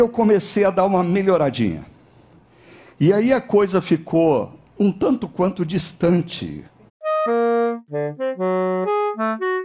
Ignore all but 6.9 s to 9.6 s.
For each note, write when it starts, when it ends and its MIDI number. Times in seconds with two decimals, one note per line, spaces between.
7.03 7.23 75
7.27 7.74 58
7.91 8.08 50
8.19 8.31 60
8.37 8.85 54
8.86 9.10 68
9.17 9.33 57
9.41 9.59 66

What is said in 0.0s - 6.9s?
eu comecei a dar uma melhoradinha. E aí a coisa ficou um tanto quanto distante